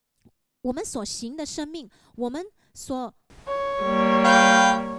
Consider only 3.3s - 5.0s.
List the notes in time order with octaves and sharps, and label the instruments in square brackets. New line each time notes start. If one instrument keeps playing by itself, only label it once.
[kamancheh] C#5
[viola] G3 A#3
[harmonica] B4 F5 G5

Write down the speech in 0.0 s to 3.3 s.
我们所行的生命，我们所